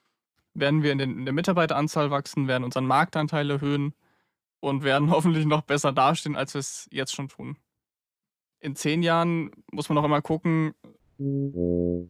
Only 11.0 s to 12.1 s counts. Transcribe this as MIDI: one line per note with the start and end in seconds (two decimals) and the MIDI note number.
11.20 11.46 49
11.55 11.98 41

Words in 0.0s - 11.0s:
werden wir in, den, in der Mitarbeiteranzahl wachsen, werden unseren Marktanteil erhöhen und werden hoffentlich noch besser dastehen, als wir es jetzt schon tun. In zehn Jahren muss man auch immer gucken,